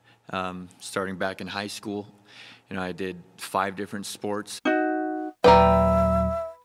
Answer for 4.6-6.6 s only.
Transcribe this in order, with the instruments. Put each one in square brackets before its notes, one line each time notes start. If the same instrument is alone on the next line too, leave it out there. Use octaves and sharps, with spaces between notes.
[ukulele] D#4 F#4
[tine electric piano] D#2 A#2 F#3 [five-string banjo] A#4 D5 G5 [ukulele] B4 [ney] E5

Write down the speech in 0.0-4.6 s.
um, starting back in high school. You know, I did five different sports.